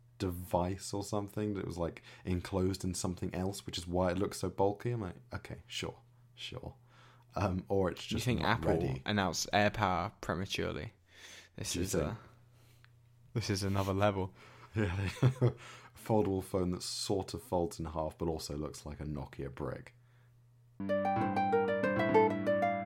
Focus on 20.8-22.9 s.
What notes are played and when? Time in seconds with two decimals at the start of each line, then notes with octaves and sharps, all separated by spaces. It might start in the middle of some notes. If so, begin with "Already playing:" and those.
Already playing: G2
20.89 D5
21.05 G5
21.16 A2
21.20 G2 C5
21.36 G5
21.52 A#4
21.68 D5
21.83 G2 C5
21.96 A2 E5
22.09 G2
22.14 A4
22.30 E5
22.46 D5
22.62 F5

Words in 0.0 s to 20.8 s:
device or something. That it was like enclosed in something else, which is why it looks so bulky. I'm like, okay, sure, sure. Um, or it's Do you think Apple ready. announced AirPower prematurely? This Do is think? uh, this is another level. Yeah, a foldable phone that sort of folds in half, but also looks like a Nokia brick.